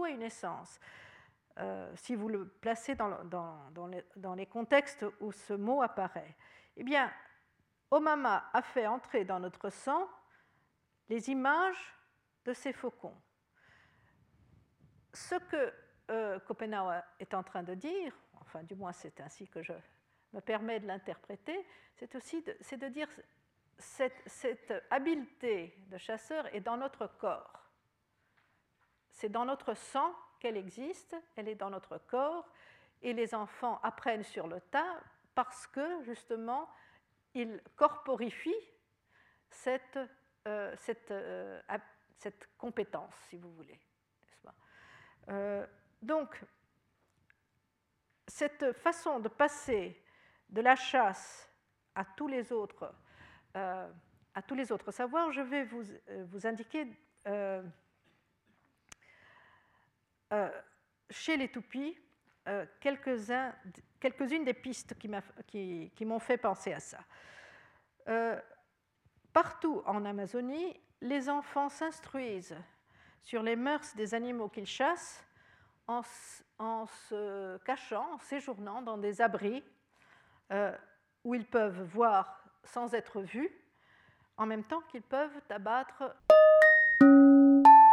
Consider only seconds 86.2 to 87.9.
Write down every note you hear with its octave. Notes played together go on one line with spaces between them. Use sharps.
D#5
A#6
C#4
A5